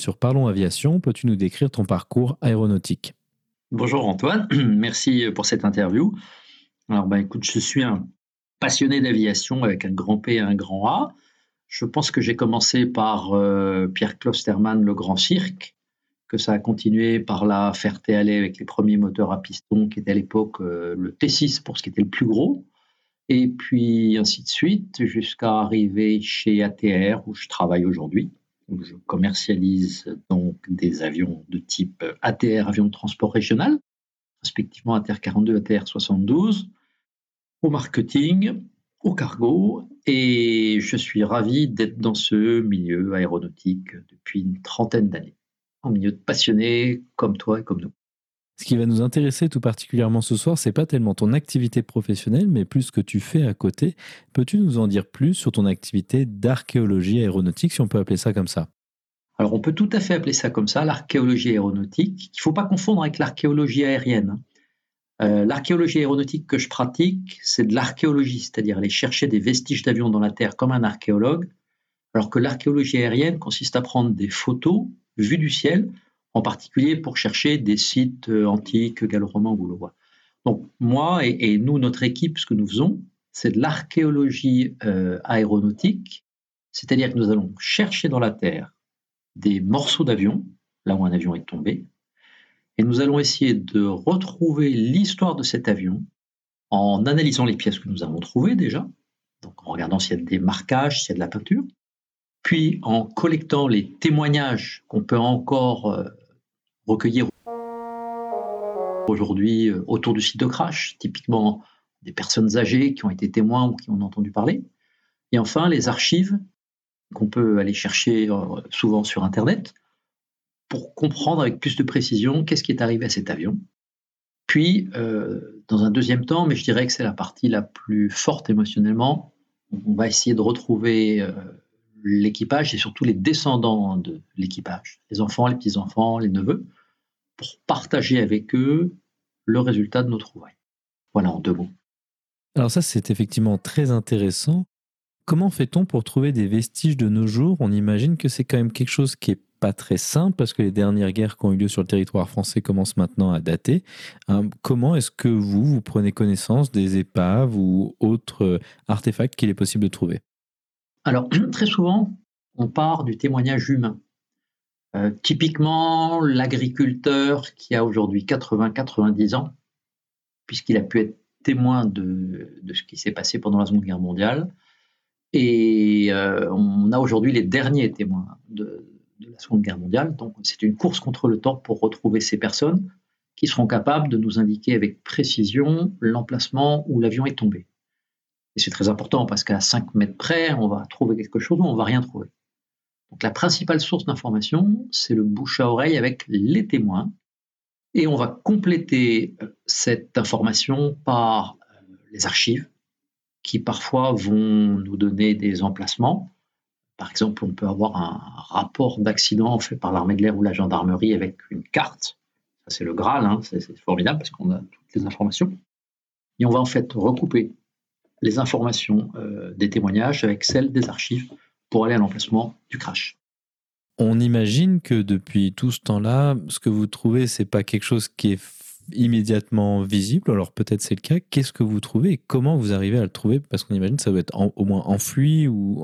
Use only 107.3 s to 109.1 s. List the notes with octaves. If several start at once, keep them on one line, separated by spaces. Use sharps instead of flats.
A#3
G#3
G#3
G#3
F#3